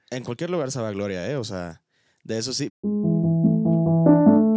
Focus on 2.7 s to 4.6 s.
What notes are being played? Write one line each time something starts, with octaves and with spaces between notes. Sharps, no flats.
G#3
E3
E3
A3
E3
E3
D4
A3